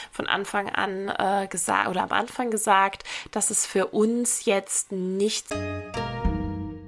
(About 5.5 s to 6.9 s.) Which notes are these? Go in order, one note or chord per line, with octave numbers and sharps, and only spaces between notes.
F#2 D4 G#4 D#5
G#1 B2 G#3 A#3 A#4
F#2 E3 G3 A3 D#4